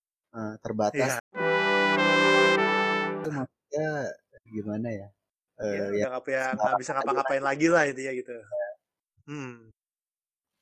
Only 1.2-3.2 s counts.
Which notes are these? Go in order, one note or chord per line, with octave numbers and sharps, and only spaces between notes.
E3 G3 D4 G4 B4
C5
A4